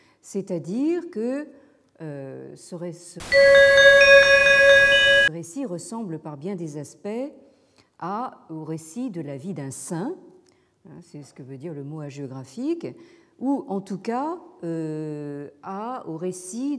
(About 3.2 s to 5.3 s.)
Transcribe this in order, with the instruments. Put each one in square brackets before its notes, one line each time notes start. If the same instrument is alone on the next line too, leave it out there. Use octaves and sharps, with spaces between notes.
[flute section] C#5 [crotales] B6
[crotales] G#6
G#6
D#7
G#6
G#6
G#6
F#7